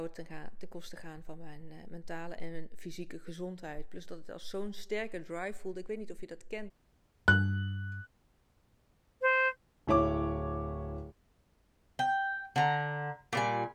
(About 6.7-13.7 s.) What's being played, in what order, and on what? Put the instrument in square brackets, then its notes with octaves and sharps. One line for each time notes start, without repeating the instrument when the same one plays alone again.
[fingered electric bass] G2 [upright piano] F#6
[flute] C5
[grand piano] D1 E4 C#5 D6
[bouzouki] G5
D3 A#5
A#2 G3 G#5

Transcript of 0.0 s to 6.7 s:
het ten, gaan, koste gaan van mijn uh, mentale en fysieke gezondheid. Plus dat het als zo'n sterke drive voelde. Ik weet niet of je dat kent,